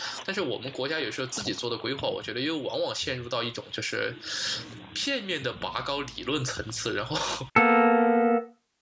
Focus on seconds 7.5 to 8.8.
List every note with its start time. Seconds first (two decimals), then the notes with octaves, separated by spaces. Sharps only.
7.56 A#3 B3 A4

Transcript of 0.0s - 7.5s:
但是我们国家有时候自己做的规划，我觉得又往往陷入到一种就是片面的拔高理论层次，然后，